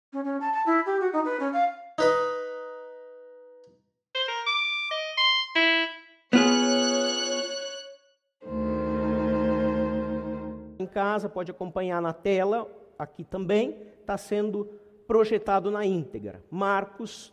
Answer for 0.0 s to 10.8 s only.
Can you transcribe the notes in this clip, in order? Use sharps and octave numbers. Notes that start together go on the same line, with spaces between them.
C#4
C#4
A5
A5
E4
G4
F#4
D#4
B4
C#4
F5
D#4 B4 D#5
C5
A#4
D6
D#5
C6
E4
B3 F4 G#4 C#5 F#6
D2 D#3 C5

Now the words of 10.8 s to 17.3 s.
em casa, pode acompanhar na tela, aqui também, está sendo projetado na íntegra. Marcos